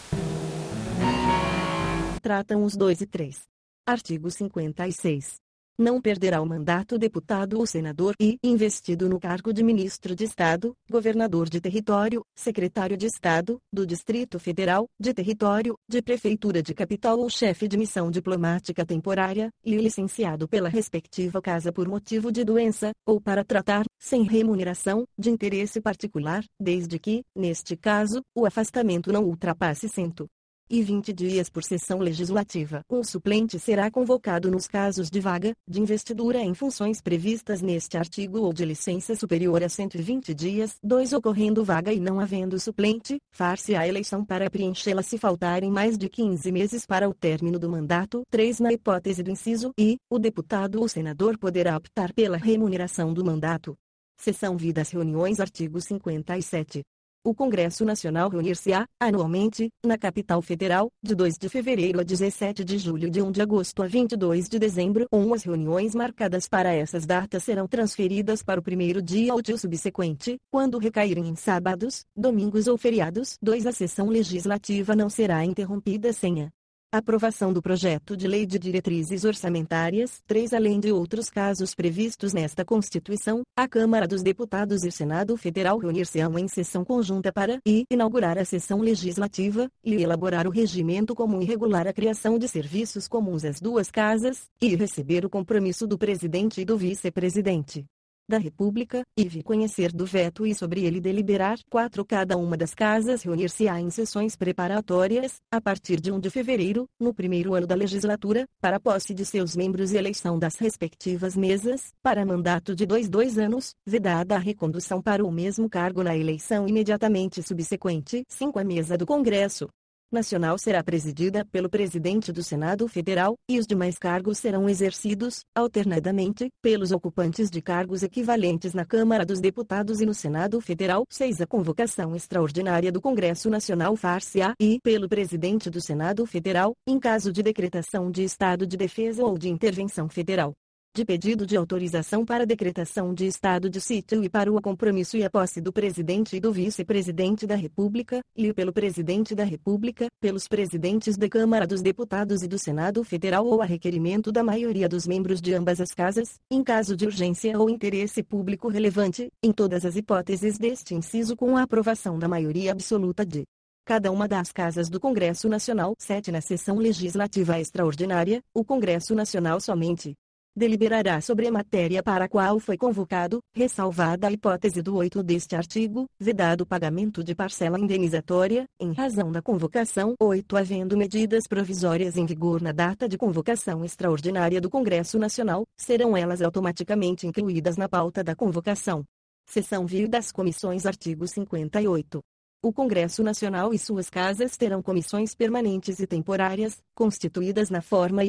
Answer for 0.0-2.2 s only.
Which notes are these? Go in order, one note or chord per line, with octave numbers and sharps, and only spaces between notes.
D#3 E3 G3
A2
A#1 F#3
C#2 B2 F#3 A#5
E3 C#5
F#1